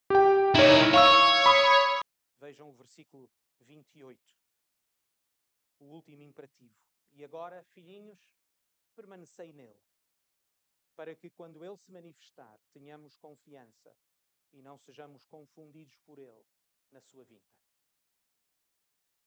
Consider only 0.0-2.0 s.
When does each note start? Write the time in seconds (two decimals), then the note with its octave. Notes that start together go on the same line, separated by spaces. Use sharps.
0.10 G4 G5
0.55 D#4 E4 A#4 C#5
0.94 C#5 F5 C#6 E6
1.46 B5 D#6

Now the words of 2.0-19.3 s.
Vejam o versículo 28, o último imperativo. E agora, filhinhos, permanecei nele, para que quando ele se manifestar, tenhamos confiança e não sejamos confundidos por ele na sua vinda.